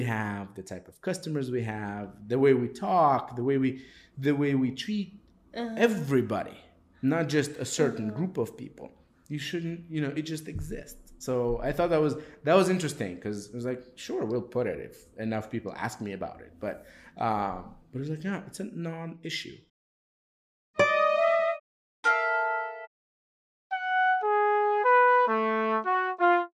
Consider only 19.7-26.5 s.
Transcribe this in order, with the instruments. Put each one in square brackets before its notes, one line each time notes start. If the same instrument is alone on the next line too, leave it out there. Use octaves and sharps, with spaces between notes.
[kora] D5 [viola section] D#5
[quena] E5
[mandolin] A4 A#4 E5 F5
[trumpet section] F#5
G#4
B4
A3
F#4
F4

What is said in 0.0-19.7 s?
have the type of customers we have the way we talk the way we the way we treat everybody not just a certain group of people. You shouldn't you know it just exists. So i thought that was that was interesting because it was like sure we'll put it if enough people ask me about it. But um but it was like yeah it's a non-issue.